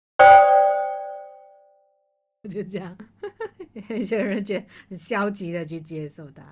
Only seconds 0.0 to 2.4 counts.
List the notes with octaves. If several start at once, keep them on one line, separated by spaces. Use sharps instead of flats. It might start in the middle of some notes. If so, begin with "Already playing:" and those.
C5 D5 G5 D#6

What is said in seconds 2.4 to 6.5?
就这样。有些人觉得很消极的去接受它，